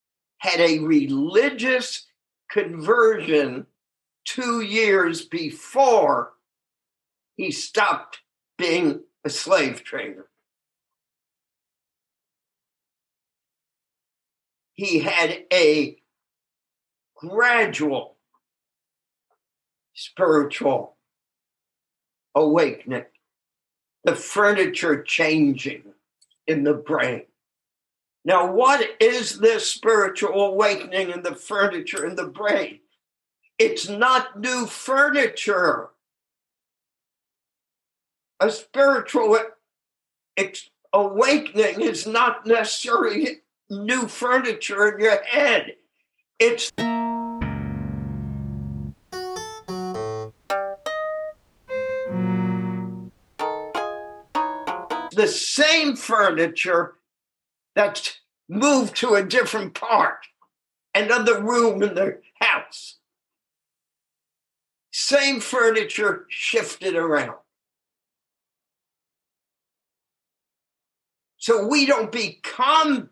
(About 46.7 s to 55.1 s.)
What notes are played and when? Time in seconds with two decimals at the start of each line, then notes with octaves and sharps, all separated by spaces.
46.78 A#3 E5 A#5
47.41 C#2 F#2 A#2
49.13 F#4
49.36 A4
49.68 F#3
49.95 A2
50.50 G3
50.86 D#5
51.69 C5
52.09 A#2 F#3
53.39 D#3 A4
53.75 F4 G#4 D#5 G#5
54.35 E3 D#4 C#5
54.67 F3 F#3 G#3
54.90 F3 B3 D#4 E4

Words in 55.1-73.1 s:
the same furniture that's moved to a different part, another room in the house. Same furniture shifted around. So we don't become